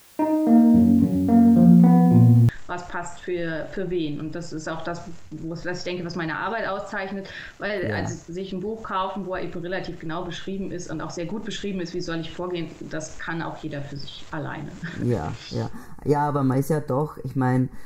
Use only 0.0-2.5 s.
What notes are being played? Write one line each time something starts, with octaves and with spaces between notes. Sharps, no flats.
D#4
A#3
F#2
F#2
A#3
F3
B3
A#2